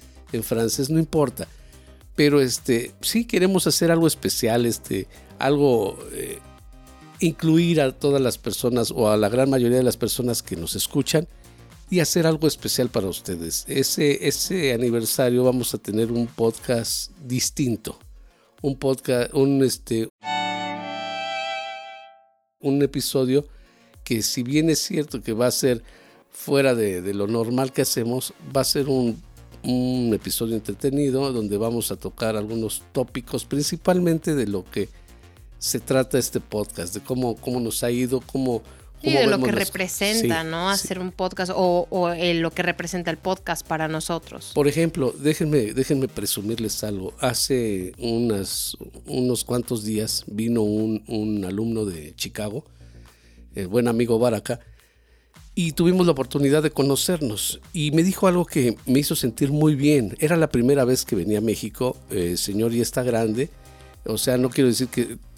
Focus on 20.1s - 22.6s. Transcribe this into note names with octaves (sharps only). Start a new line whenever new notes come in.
A2 F#3 A3 D4 F#5 A5
E5 G5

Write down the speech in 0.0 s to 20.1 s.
en francés, no importa pero este sí queremos hacer algo especial, este, algo eh, incluir a todas las personas o a la gran mayoría de las personas que nos escuchan y hacer algo especial para ustedes. Ese, ese aniversario vamos a tener un podcast distinto, un podcast, un, este,